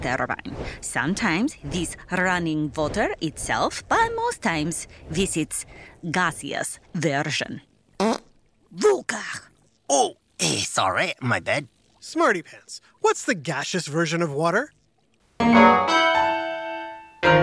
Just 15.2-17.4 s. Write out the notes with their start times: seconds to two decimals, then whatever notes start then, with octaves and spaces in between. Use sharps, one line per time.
15.40 A#3
15.53 G2 F#3 G#4 C#7
15.88 E4 F#5 G6
16.15 A5
17.23 G#1 F3 A#4 F6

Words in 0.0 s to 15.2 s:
turbine. Sometimes this running water itself, but most times with its gaseous version. Volker! Oh, eh, sorry, my bad. Smarty Pants, what's the gaseous version of water?